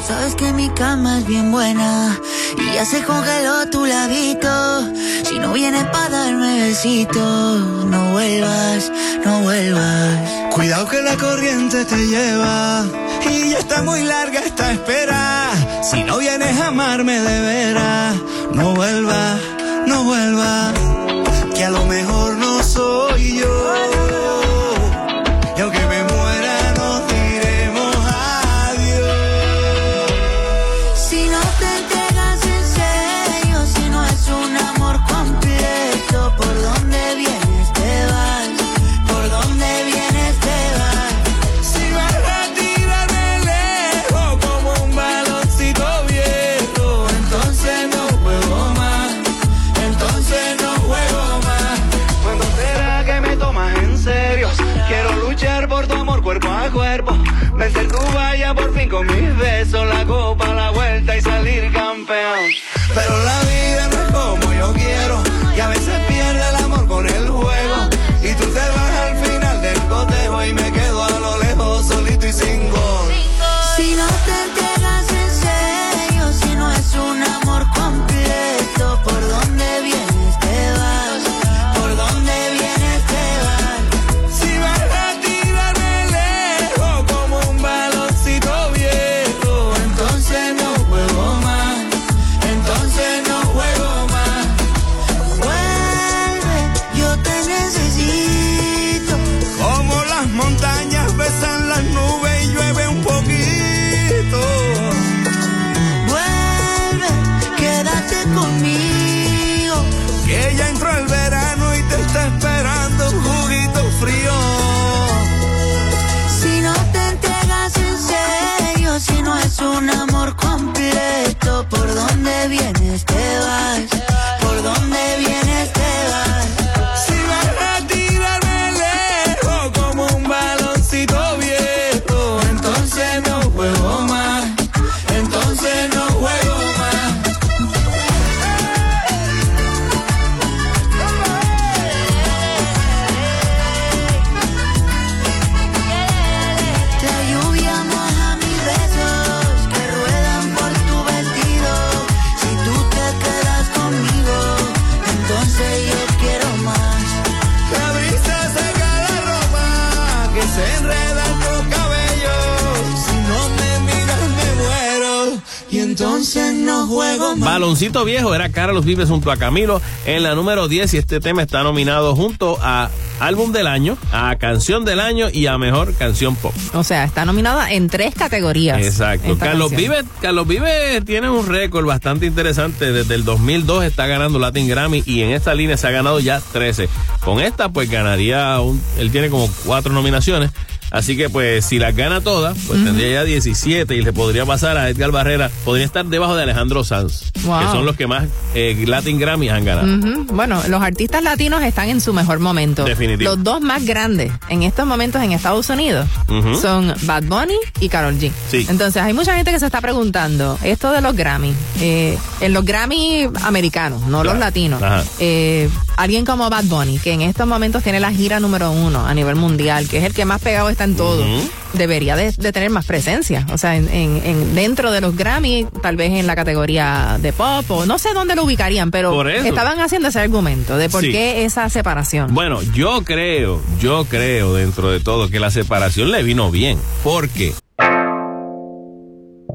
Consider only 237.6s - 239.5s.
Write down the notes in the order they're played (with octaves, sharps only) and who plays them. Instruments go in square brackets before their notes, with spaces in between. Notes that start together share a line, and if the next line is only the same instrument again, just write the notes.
[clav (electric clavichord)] F3 C4 A4 C#5 D#5 E5